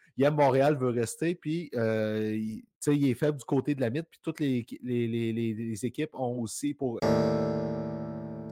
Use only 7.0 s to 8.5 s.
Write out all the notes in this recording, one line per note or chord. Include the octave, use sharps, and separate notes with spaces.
D#2 A2 D3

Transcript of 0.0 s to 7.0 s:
Il aime Montréal, veut rester, puis euh, il, il, est faible du côté de la mythe, puis toutes les, équipes ont aussi pour.